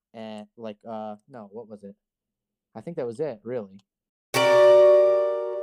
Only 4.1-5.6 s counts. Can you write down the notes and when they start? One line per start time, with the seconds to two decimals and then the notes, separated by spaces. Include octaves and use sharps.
4.34 F#4 G4 A#4 D5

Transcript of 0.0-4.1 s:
And like, uh, no, what was it? I think that was it, really.